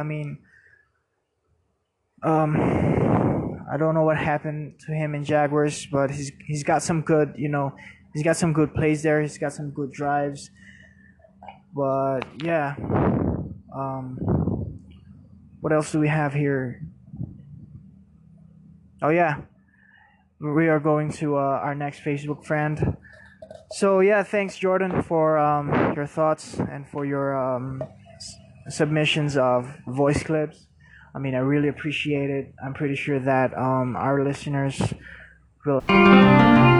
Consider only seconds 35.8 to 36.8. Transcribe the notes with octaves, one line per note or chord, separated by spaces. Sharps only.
G3 F4
G3
C4
C2 D4
A#3
C3 F4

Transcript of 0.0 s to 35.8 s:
mean, um, I don't know what happened to him in Jaguars, but he's he's got some good, you know, he's got some good plays there. He's got some good drives. But yeah, um, what else do we have here? Oh yeah, we are going to uh, our next Facebook friend. So yeah, thanks Jordan for um, your thoughts and for your um, s- submissions of voice clips. I mean, I really appreciate it. I'm pretty sure that um, our listeners will